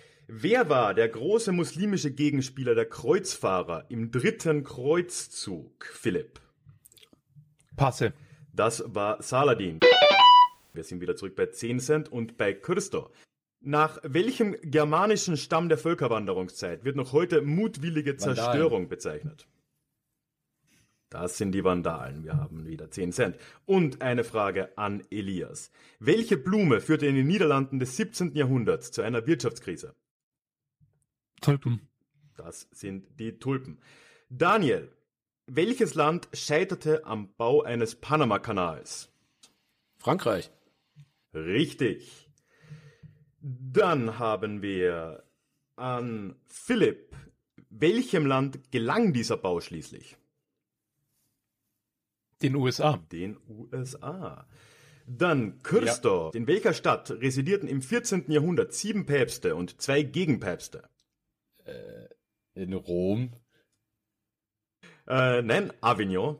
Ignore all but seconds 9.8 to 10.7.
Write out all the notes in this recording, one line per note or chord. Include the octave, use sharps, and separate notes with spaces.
B4
F#5
D5
G5
B5